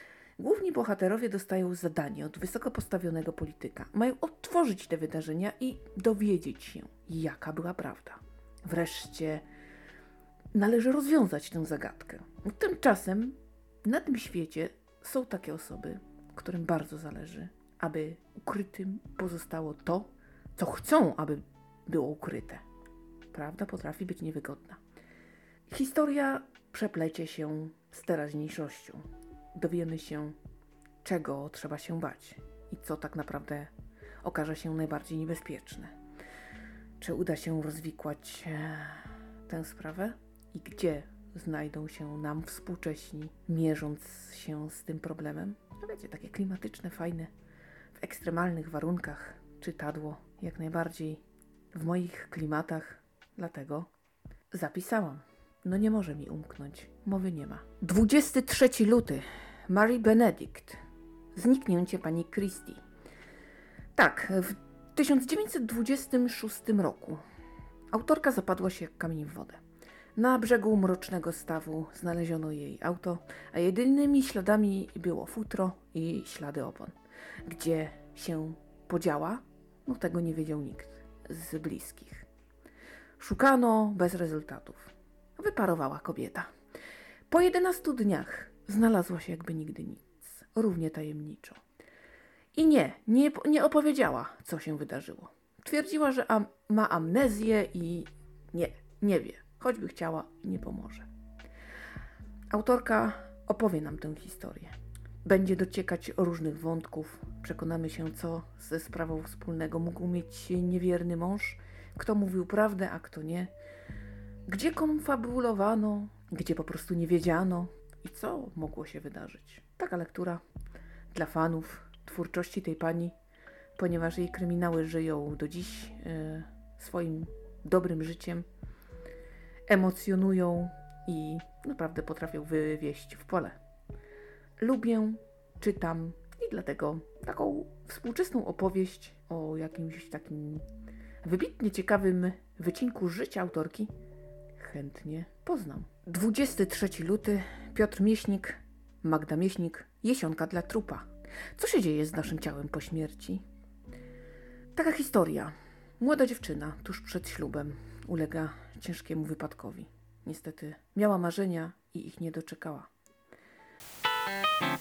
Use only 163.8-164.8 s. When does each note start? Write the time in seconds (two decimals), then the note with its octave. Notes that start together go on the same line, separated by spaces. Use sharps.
164.05 A4 B4
164.27 G3
164.44 D#5
164.61 D3 F3 A3 C4 C#4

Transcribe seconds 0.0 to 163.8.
Główni bohaterowie dostają zadanie od wysoko postawionego polityka. Mają odtworzyć te wydarzenia i dowiedzieć się, jaka była prawda. Wreszcie należy rozwiązać tę zagadkę. Tymczasem na tym świecie są takie osoby, którym bardzo zależy, aby ukrytym pozostało to, co chcą, aby było ukryte. Prawda potrafi być niewygodna. Historia przeplecie się z teraźniejszością. Dowiemy się, czego trzeba się bać i co tak naprawdę okaże się najbardziej niebezpieczne. Czy uda się rozwikłać e, tę sprawę i gdzie znajdą się nam współcześni, mierząc się z tym problemem? No wiecie, takie klimatyczne, fajne, w ekstremalnych warunkach czytadło, jak najbardziej w moich klimatach, dlatego zapisałam. No nie może mi umknąć, mowy nie ma. 23 luty. Mary Benedict. Zniknięcie pani Christie. Tak, w 1926 roku autorka zapadła się jak kamień w wodę. Na brzegu mrocznego stawu znaleziono jej auto, a jedynymi śladami było futro i ślady opon. Gdzie się podziała, no tego nie wiedział nikt z bliskich. Szukano bez rezultatów. Wyparowała kobieta. Po 11 dniach znalazła się jakby nigdy nic, równie tajemniczo. I nie, nie, nie opowiedziała, co się wydarzyło. Twierdziła, że am, ma amnezję i nie, nie wie. Choćby chciała, nie pomoże. Autorka opowie nam tę historię. Będzie dociekać różnych wątków. Przekonamy się, co ze sprawą wspólnego mógł mieć niewierny mąż, kto mówił prawdę, a kto nie, gdzie konfabulowano, gdzie po prostu nie wiedziano i co mogło się wydarzyć. Taka lektura dla fanów twórczości tej pani, ponieważ jej kryminały żyją do dziś e, swoim dobrym życiem, emocjonują i naprawdę potrafią wywieźć w pole. Lubię, czytam i dlatego taką współczesną opowieść o jakimś takim wybitnie ciekawym wycinku życia autorki chętnie poznam. 23 luty, Piotr Mieśnik, Magda Mieśnik, Jesionka dla trupa. Co się dzieje z naszym ciałem po śmierci? Taka historia. Młoda dziewczyna tuż przed ślubem ulega ciężkiemu wypadkowi. Niestety miała marzenia i ich nie doczekała.